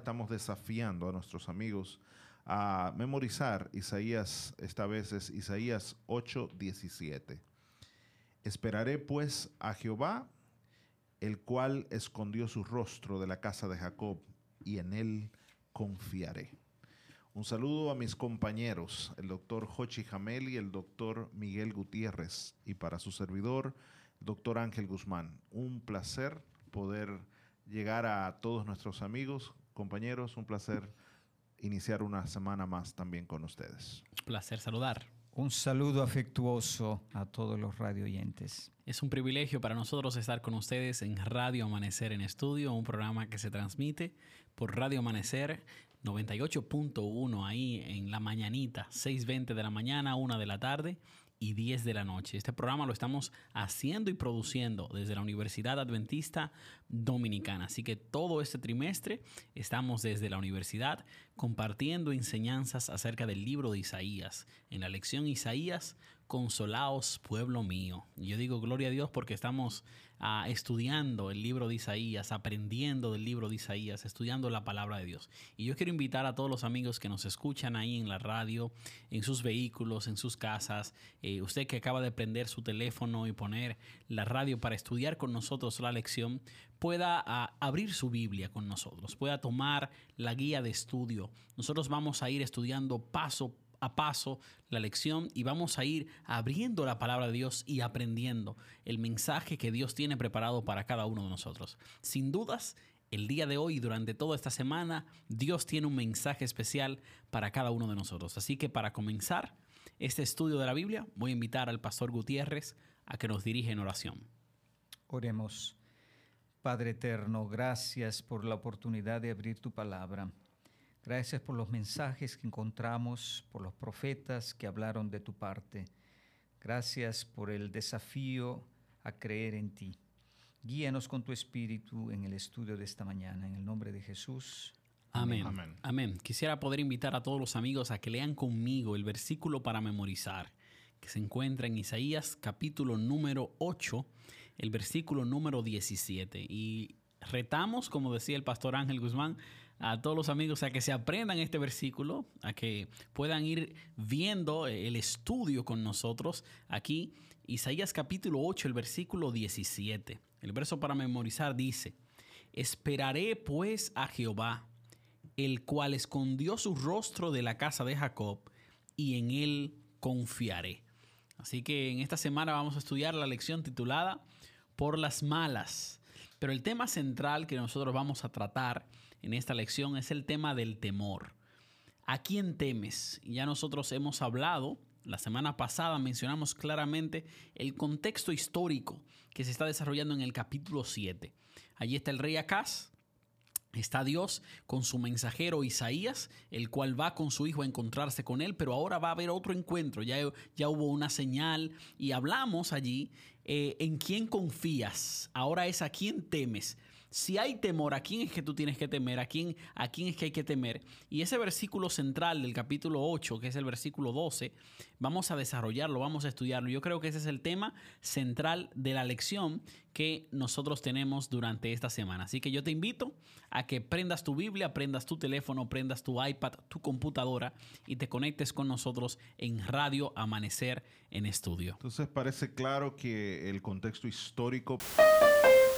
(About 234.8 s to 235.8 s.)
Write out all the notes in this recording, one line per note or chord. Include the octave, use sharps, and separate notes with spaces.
D#5
D5
C5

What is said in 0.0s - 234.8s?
estamos desafiando a nuestros amigos a memorizar Isaías, esta vez es Isaías 8:17. Esperaré pues a Jehová, el cual escondió su rostro de la casa de Jacob, y en él confiaré. Un saludo a mis compañeros, el doctor Jochi Jamel y el doctor Miguel Gutiérrez, y para su servidor, el doctor Ángel Guzmán. Un placer poder llegar a todos nuestros amigos, compañeros, un placer iniciar una semana más también con ustedes. Placer saludar. Un saludo afectuoso a todos los radio oyentes. Es un privilegio para nosotros estar con ustedes en Radio Amanecer en Estudio, un programa que se transmite por Radio Amanecer 98.1 ahí en la mañanita, 6.20 de la mañana, 1 de la tarde y 10 de la noche. Este programa lo estamos haciendo y produciendo desde la Universidad Adventista Dominicana. Así que todo este trimestre estamos desde la universidad compartiendo enseñanzas acerca del libro de Isaías. En la lección Isaías consolaos, pueblo mío. Yo digo gloria a Dios porque estamos ah, estudiando el libro de Isaías, aprendiendo del libro de Isaías, estudiando la palabra de Dios. Y yo quiero invitar a todos los amigos que nos escuchan ahí en la radio, en sus vehículos, en sus casas, eh, usted que acaba de prender su teléfono y poner la radio para estudiar con nosotros la lección, pueda ah, abrir su Biblia con nosotros, pueda tomar la guía de estudio. Nosotros vamos a ir estudiando paso a paso la lección y vamos a ir abriendo la palabra de Dios y aprendiendo el mensaje que Dios tiene preparado para cada uno de nosotros. Sin dudas, el día de hoy durante toda esta semana, Dios tiene un mensaje especial para cada uno de nosotros. Así que para comenzar este estudio de la Biblia, voy a invitar al pastor Gutiérrez a que nos dirija en oración. Oremos. Padre eterno, gracias por la oportunidad de abrir tu palabra. Gracias por los mensajes que encontramos, por los profetas que hablaron de tu parte. Gracias por el desafío a creer en ti. Guíanos con tu espíritu en el estudio de esta mañana. En el nombre de Jesús. Amén. Amén. Amén. Quisiera poder invitar a todos los amigos a que lean conmigo el versículo para memorizar, que se encuentra en Isaías capítulo número 8, el versículo número 17. Y retamos, como decía el pastor Ángel Guzmán, a todos los amigos a que se aprendan este versículo, a que puedan ir viendo el estudio con nosotros aquí. Isaías capítulo 8, el versículo 17. El verso para memorizar dice, Esperaré pues a Jehová, el cual escondió su rostro de la casa de Jacob, y en él confiaré. Así que en esta semana vamos a estudiar la lección titulada Por las malas. Pero el tema central que nosotros vamos a tratar en esta lección es el tema del temor. ¿A quién temes? Ya nosotros hemos hablado, la semana pasada mencionamos claramente el contexto histórico que se está desarrollando en el capítulo 7. Allí está el rey Acaz, Está Dios con su mensajero Isaías, el cual va con su hijo a encontrarse con él, pero ahora va a haber otro encuentro, ya, ya hubo una señal y hablamos allí eh, en quién confías, ahora es a quién temes. Si hay temor, ¿a quién es que tú tienes que temer? ¿A quién, ¿A quién es que hay que temer? Y ese versículo central del capítulo 8, que es el versículo 12, vamos a desarrollarlo, vamos a estudiarlo. Yo creo que ese es el tema central de la lección que nosotros tenemos durante esta semana. Así que yo te invito a que prendas tu Biblia, prendas tu teléfono, prendas tu iPad, tu computadora y te conectes con nosotros en Radio Amanecer en Estudio. Entonces parece claro que el contexto histórico